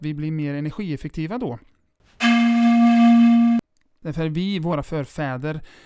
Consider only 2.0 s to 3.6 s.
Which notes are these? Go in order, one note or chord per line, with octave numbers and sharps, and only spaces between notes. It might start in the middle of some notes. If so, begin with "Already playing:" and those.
A#3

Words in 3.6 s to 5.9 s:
Därför att vi, våra förfäder,